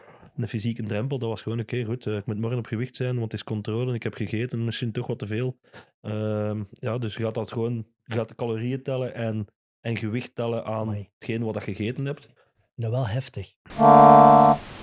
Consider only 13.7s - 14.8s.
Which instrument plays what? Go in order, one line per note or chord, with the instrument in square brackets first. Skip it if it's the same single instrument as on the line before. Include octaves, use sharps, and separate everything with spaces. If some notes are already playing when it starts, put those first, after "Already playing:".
[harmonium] D3 A3 A#3